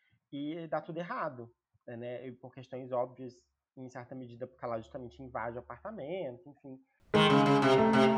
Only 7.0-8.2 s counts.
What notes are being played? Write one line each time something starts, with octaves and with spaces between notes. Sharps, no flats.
D#3 G#3
C#3
C#3
C3
A3
C3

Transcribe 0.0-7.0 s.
E dá tudo errado, né? E por questões óbvias, em certa medida, porque ela justamente invade o apartamento, enfim.